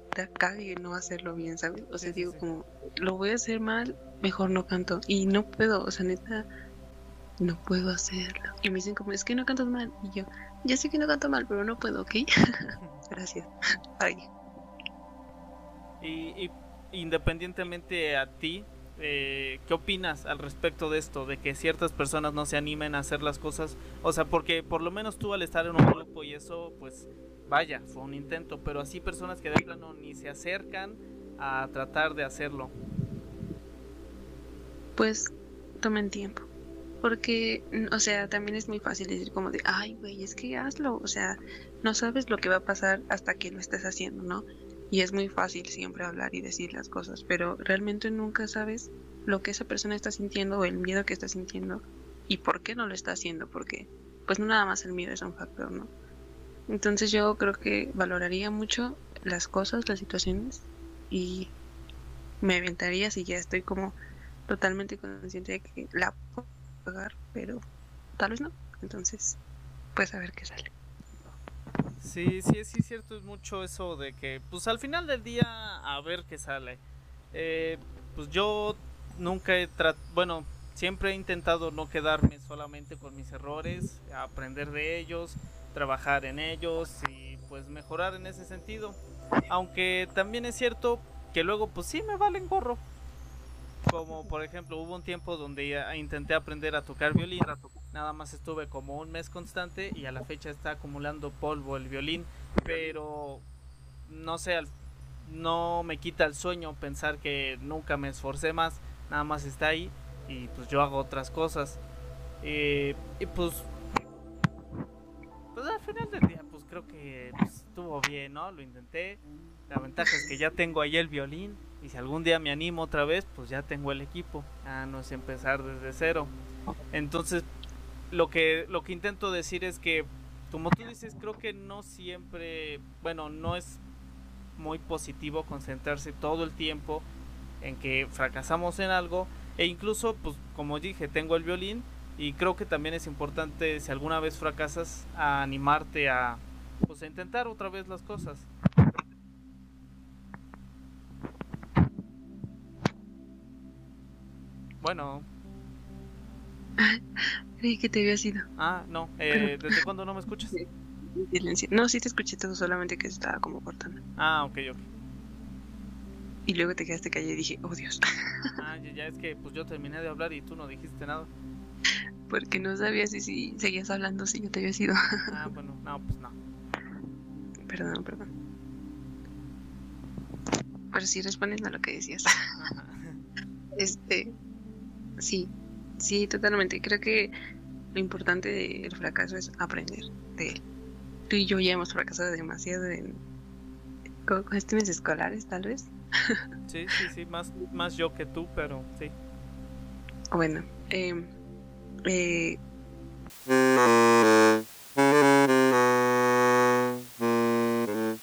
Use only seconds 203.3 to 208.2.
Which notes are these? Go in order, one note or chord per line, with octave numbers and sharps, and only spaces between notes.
C3
B2
A#2
A2
C#3
D3
C#3
C3
B2
A#2
G#2
A2